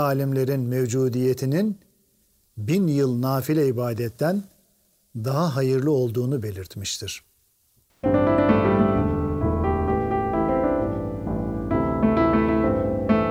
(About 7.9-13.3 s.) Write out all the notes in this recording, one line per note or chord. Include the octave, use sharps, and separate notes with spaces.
A1 G2 D3 C4
D4
E4
D4
A1 G2 D3 A3
G3
A3
E1 D2 D3
E1 D2 D3 E4
G4
A1 A2 E3 G4
G4
A1 A2 E3 E4
C4
D4
A1 G2 E3
A1 G2 E3
D2 C3 E3 E4
A3
D2 C3 E3 E4
A3
E4
A1 G2 E3 C4
E3 A3